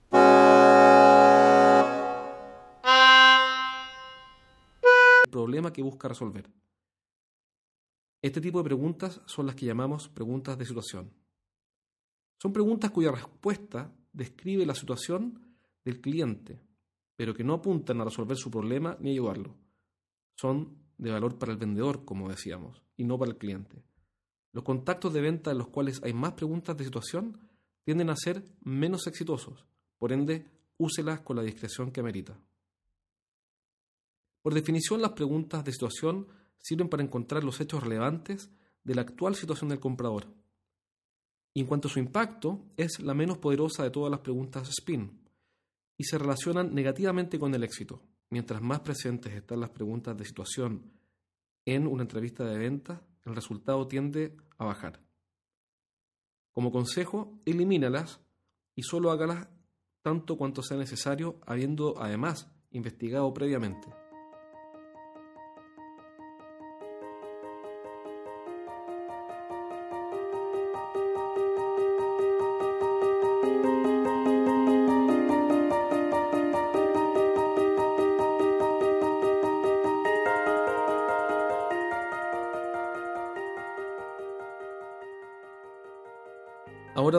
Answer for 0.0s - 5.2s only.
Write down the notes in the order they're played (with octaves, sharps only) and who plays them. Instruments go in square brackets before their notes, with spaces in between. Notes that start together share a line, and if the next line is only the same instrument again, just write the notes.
[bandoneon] B2 G#3 C#4 F#4
[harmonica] C4
B4